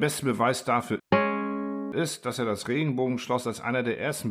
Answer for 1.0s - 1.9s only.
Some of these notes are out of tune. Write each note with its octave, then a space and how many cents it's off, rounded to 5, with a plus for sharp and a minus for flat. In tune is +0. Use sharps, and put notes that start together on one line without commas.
G#3 +0 C#4 -5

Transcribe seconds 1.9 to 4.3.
ist, dass er das Regenbogenschloss als einer der ersten